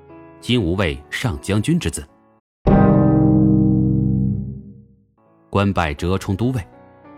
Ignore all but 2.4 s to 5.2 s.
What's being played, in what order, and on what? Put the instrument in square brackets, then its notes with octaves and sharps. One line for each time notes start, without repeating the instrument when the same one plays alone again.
[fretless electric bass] C2 G#2 D#3 G3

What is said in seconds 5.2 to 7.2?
官拜折冲都尉。